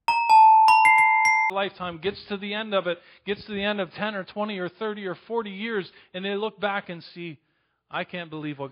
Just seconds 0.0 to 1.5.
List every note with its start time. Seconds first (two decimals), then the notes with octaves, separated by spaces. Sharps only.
0.08 A#5
0.30 A5
0.68 B5
0.85 C7
0.98 C7
1.25 C7